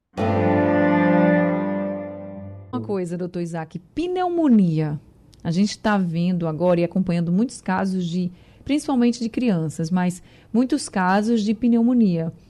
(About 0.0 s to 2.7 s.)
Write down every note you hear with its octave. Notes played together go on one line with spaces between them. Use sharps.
G2 F3 G3 A3 B3 D4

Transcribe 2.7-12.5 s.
não. uma coisa, doutor Isaac. Pneumonia. A gente está vendo agora e acompanhando muitos casos de, principalmente de crianças, mas muitos casos de pneumonia.